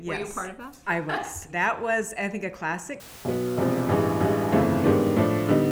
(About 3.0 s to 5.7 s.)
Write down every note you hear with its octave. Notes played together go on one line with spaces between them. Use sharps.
B1 B2 F#3 B3
E1 E2 C3 F3
A1 G2 E3 G#3
A1 G2 E3 G#3
G1 F2 C#3 E3 A3
G#2 D#3 G3 B3 D4
A2 F3 A3 D4
D3 G3 B3 D#4